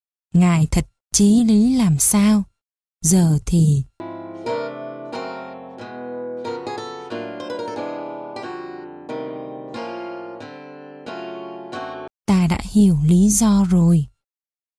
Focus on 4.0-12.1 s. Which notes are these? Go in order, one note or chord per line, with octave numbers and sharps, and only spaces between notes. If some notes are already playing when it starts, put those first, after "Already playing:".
Already playing: G#2 F3 G#3 C4 E4
C3 E3 A3 D4 A#4
F#2 C#3 F#3 A3 C4 A#4
E2 B2 G#3 B3
F2 C#3 F#3 B3 A#4
G#4
A4
A2 F#3 A#3 D4 F4
C5
B4
A#4
A4
C3 E3 G#3 B3 D4 G#4
G4
F2 D3 G3 F#4
D2 C3 D#3 G3
A2 F3 A#3 C#4 F4
D3 G3 C4
C#3 F#3 A3 C#4 F4
F#2 D3 F#3 A3 C4 F#4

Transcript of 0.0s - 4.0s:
Ngài thật chí lý làm sao? Giờ thì